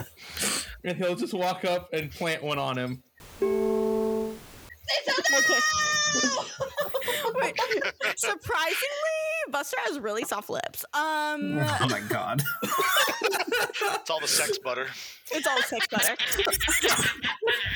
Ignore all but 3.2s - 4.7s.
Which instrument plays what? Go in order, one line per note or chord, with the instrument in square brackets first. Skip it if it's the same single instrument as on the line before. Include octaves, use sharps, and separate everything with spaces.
[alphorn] A3 [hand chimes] G4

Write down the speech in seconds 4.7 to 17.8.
Cecil, no! Wait, surprisingly, Buster has really soft lips. Um, Oh my god. It's all the sex butter. it's all sex butter.